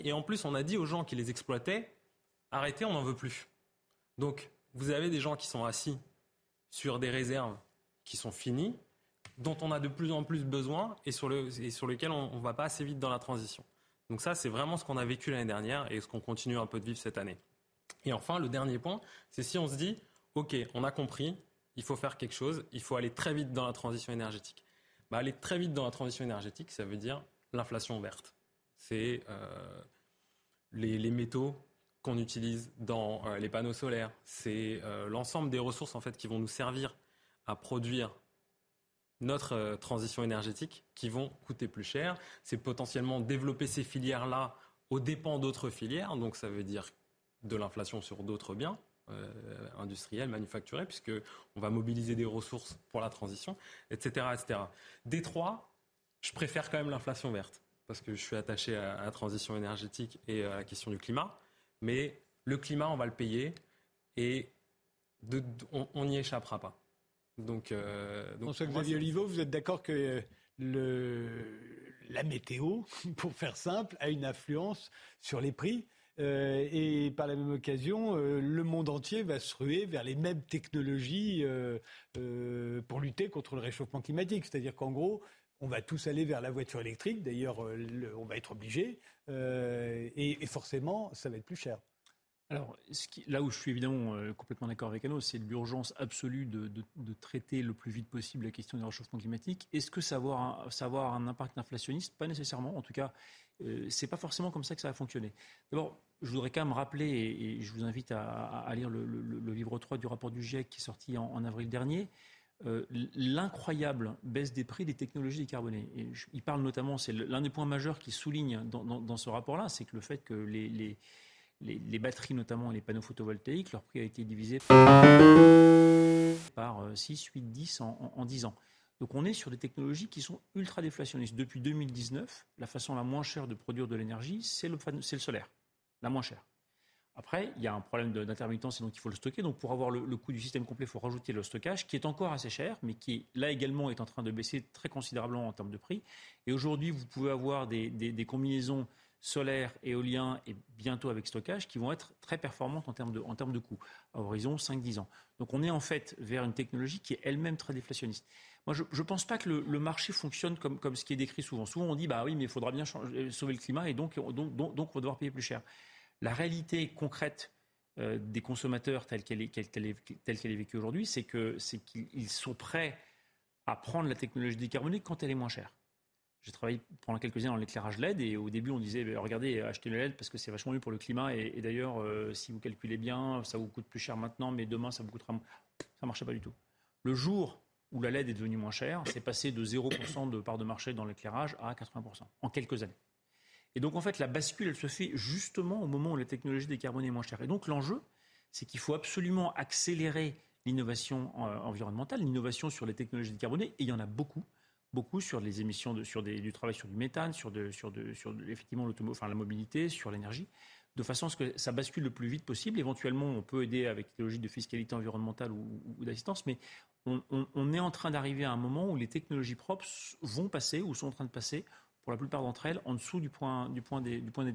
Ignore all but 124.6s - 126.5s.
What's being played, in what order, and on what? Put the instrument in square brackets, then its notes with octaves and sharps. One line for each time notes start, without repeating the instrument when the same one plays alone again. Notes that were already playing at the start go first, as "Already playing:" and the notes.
[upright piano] C3
C#3
D3
D#3
E3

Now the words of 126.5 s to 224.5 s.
par 6, 8, 10 en, 10 ans. Donc on est sur des technologies qui sont ultra déflationnistes. Depuis 2019, la façon la moins chère de produire de l'énergie, c'est le, solaire, la moins chère. Après, il y a un problème d'intermittence et donc il faut le stocker. Donc pour avoir le, coût du système complet, il faut rajouter le stockage qui est encore assez cher, mais qui là également est en train de baisser très considérablement en termes de prix. Et aujourd'hui, vous pouvez avoir des, combinaisons solaire, éolien et bientôt avec stockage qui vont être très performantes en termes de, en termes de coûts à horizon 5-10 ans. Donc on est en fait vers une technologie qui est elle-même très déflationniste. Moi, je ne pense pas que le, marché fonctionne comme, comme ce qui est décrit souvent. Souvent, on dit, bah oui, mais il faudra bien sauver le climat et donc, donc, donc, on va devoir payer plus cher. La réalité concrète euh, des consommateurs telle qu'elle est, vécue aujourd'hui, c'est qu'ils sont prêts à prendre la technologie décarbonée quand elle est moins chère. J'ai travaillé pendant quelques années dans l'éclairage LED et au début on disait bah, regardez achetez le LED parce que c'est vachement mieux pour le climat et, d'ailleurs euh, si vous calculez bien ça vous coûte plus cher maintenant mais demain ça vous coûtera moins. Ça marchait pas du tout. Le jour où la LED est devenue moins chère, c'est passé de 0% de part de marché dans l'éclairage à 80% en quelques années. Et donc en fait la bascule elle se fait justement au moment où la technologie décarbonée est moins chère. Et donc l'enjeu c'est qu'il faut absolument accélérer l'innovation euh, environnementale, l'innovation sur les technologies décarbonées et il y en a beaucoup beaucoup sur les émissions, sur du travail sur du méthane, sur, de, sur, sur effectivement enfin, la mobilité, sur l'énergie, de façon à ce que ça bascule le plus vite possible. Éventuellement, on peut aider avec des logiques de fiscalité environnementale ou, d'assistance, mais on, est en train d'arriver à un moment où les technologies propres vont passer ou sont en train de passer, pour la plupart d'entre elles, en dessous du point, du point, des, du point des